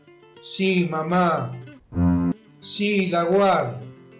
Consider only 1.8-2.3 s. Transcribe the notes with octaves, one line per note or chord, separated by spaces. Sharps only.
F2